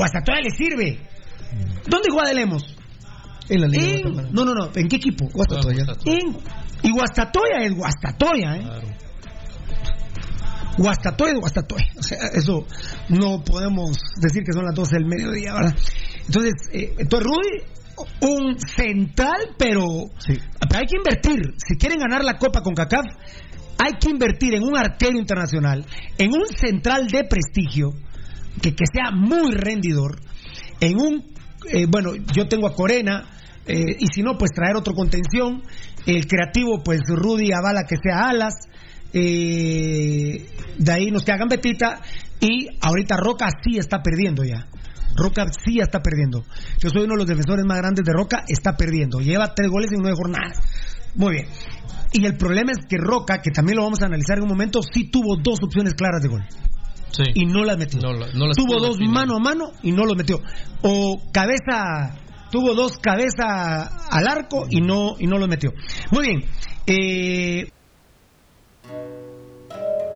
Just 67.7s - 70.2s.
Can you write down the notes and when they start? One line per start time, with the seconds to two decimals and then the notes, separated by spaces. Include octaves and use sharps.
68.84 G2 B2
69.70 G3 G#3 E4 E5
70.00 F2